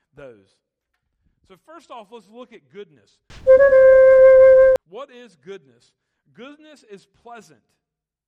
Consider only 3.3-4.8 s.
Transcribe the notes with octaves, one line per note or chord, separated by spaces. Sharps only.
C5
C#5
C5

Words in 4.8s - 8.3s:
What is goodness? Goodness is pleasant.